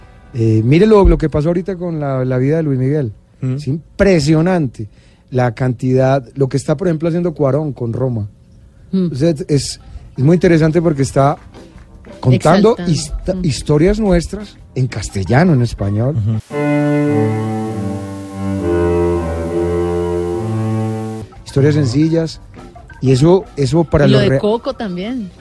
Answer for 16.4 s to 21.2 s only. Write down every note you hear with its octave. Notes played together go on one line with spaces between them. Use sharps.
D3
A2
G2
G2
F2
E2
F2
A2